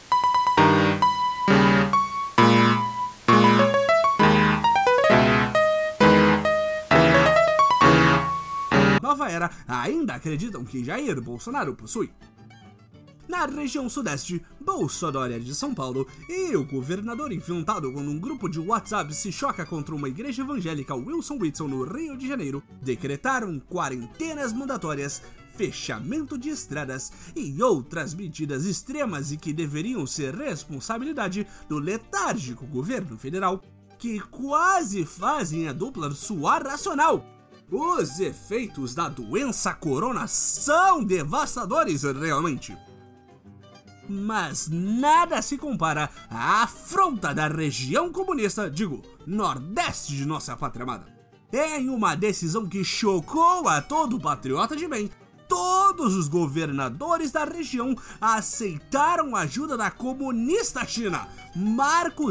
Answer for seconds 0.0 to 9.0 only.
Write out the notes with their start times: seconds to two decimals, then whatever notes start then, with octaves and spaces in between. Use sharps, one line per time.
0.12 B5
0.24 B5
0.34 B5
0.47 B5
0.57 G2 D#3 G3 A#5
1.02 B5
1.48 D#2 C#3 G3
1.93 C#6
2.38 A#2 G#3 B5
3.28 A#2 G#3 C#6
3.44 B5
3.59 C#5
3.74 C#5
3.89 E5
4.04 C#6
4.19 D#2 D#3 G#3 B5
4.64 A#5
4.76 G5
4.87 B4
4.98 C#5
5.04 D#5
5.10 C#2 B2 G#3 E5
5.55 D#5
6.00 E2 D#3 G#3 B4
6.45 D#5
6.91 D#2 C#3 E3 E5
7.14 C#5
7.26 D#5
7.36 E5
7.48 D#5
7.59 C#6
7.71 B5
7.81 D#2 C#3 E3 C#6
8.71 D#2 C#3 G3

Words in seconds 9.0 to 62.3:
nova era ainda acreditam que Jair Bolsonaro possui na região sudeste, Bolsonaro de São Paulo, e o governador enfrentado quando um grupo de WhatsApp se choca contra uma igreja evangélica Wilson Whitson no Rio de Janeiro, decretaram quarentenas mandatórias, fechamento de estradas e outras medidas extremas e que deveriam ser responsabilidade do letárgico governo federal, que quase fazem a dupla suar racional. Os efeitos da doença corona são devastadores realmente mas nada se compara à afronta da região comunista, digo, nordeste de nossa pátria amada. Em uma decisão que chocou a todo patriota de bem, todos os governadores da região aceitaram a ajuda da comunista China, marco